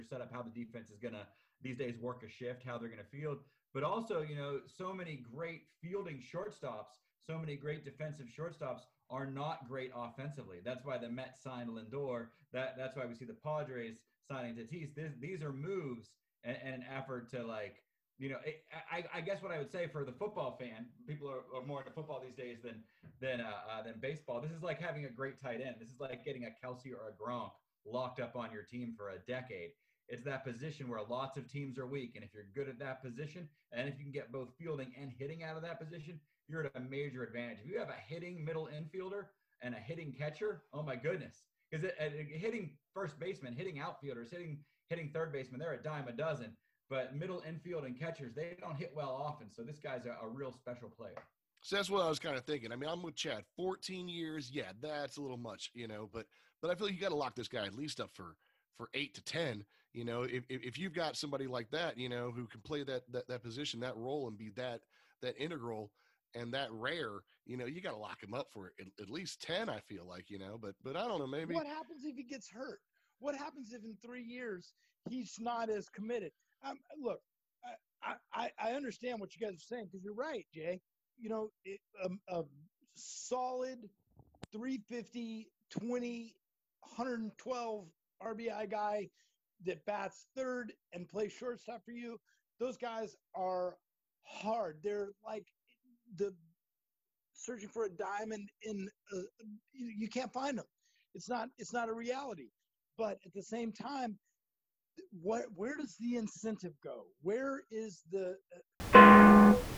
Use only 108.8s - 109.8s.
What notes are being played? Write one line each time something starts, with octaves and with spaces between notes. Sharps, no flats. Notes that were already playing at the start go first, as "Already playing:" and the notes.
B1 G#3 B4 C6